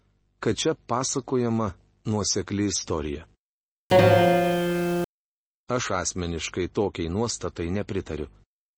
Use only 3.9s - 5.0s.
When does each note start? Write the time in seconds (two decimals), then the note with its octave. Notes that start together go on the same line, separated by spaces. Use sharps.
3.91 F#3
3.99 F3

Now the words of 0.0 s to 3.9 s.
kad čia pasakojama nuosekli istorija.